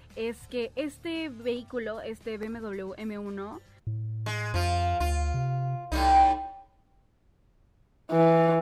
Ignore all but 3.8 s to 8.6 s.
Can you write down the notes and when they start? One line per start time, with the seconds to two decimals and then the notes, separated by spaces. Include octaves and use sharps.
3.87 A2
4.26 G#3
4.54 F2 F3 F4
5.00 D2 F4
5.34 C3
5.92 C2 A2 G3 D#4
8.12 E3